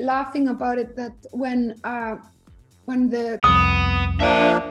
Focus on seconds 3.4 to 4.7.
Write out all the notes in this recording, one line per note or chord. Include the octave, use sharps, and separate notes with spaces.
C2 F2 B3 D#6
F3 A#3 D4 E5 G5